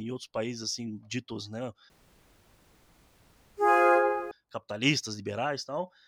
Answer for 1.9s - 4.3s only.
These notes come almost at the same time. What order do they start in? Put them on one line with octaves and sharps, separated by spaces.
G#4 F4 G#5 C5